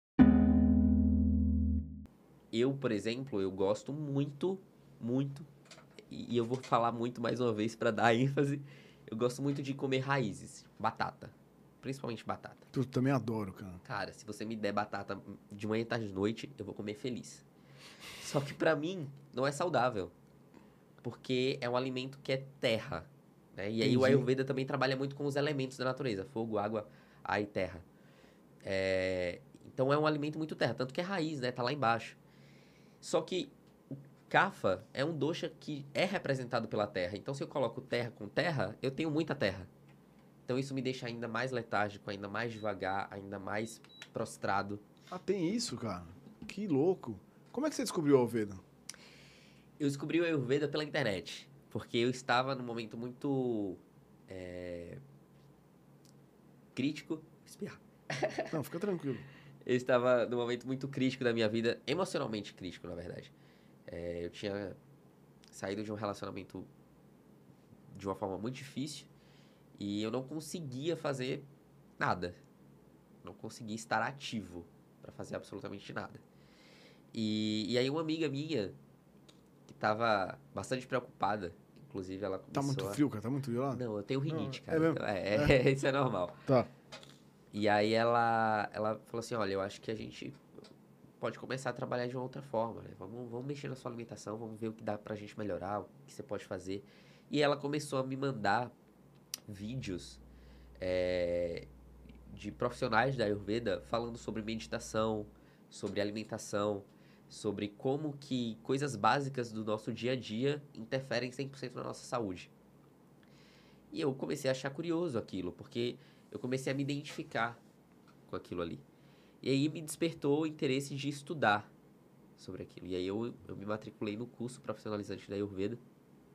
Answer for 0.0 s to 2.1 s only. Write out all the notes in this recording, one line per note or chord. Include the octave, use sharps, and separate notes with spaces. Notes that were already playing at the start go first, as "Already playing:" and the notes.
D#2 G#3 B3 C4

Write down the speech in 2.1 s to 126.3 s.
eu, por exemplo, eu gosto muito, muito, e eu vou falar muito mais uma vez para dar ênfase, eu gosto muito de comer raízes, batata principalmente batata. Tu também adoro, cara. Cara, se você me der batata de manhã, tarde de noite, eu vou comer feliz. Só que para mim não é saudável, porque é um alimento que é terra, né? E aí Entendi. o Ayurveda também trabalha muito com os elementos da natureza, fogo, água, ar e terra. É... Então é um alimento muito terra, tanto que é raiz, né? Tá lá embaixo. Só que o kafa é um dosha que é representado pela terra. Então se eu coloco terra com terra, eu tenho muita terra. Então isso me deixa ainda mais letárgico, ainda mais devagar, ainda mais prostrado. Ah, tem isso, cara? Que louco. Como é que você descobriu o Ayurveda? Eu descobri o Ayurveda pela internet. Porque eu estava num momento muito. É... crítico. Espirrar. Não, fica tranquilo. eu estava num momento muito crítico da minha vida, emocionalmente crítico, na verdade. É, eu tinha saído de um relacionamento de uma forma muito difícil e eu não conseguia fazer nada. Não conseguia estar ativo para fazer absolutamente nada. E, e aí uma amiga minha, que estava bastante preocupada, inclusive ela começou Tá muito a... frio, cara? Tá muito frio lá? Não, eu tenho rinite, ah, cara. É mesmo? Então, é, é. isso é normal. Tá. E aí ela, ela falou assim, olha, eu acho que a gente pode começar a trabalhar de uma outra forma, né? Vamos, vamos mexer na sua alimentação, vamos ver o que dá pra gente melhorar, o que você pode fazer. E ela começou a me mandar vídeos é, de profissionais da Ayurveda falando sobre meditação, sobre alimentação, sobre como que coisas básicas do nosso dia a dia interferem 100% na nossa saúde. E eu comecei a achar curioso aquilo, porque eu comecei a me identificar com aquilo ali. E aí me despertou o interesse de estudar sobre aquilo. E aí eu, eu me matriculei no curso profissionalizante da Ayurveda.